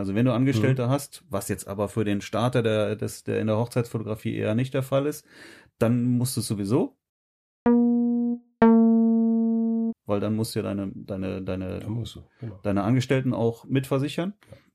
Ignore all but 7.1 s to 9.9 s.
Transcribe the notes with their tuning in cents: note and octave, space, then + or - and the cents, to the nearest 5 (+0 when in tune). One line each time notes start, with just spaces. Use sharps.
A#3 +40
A#3 -45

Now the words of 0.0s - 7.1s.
Also wenn du Angestellte hast, was jetzt aber für den Starter der, des, der in der Hochzeitsfotografie eher nicht der Fall ist, dann musst du es sowieso,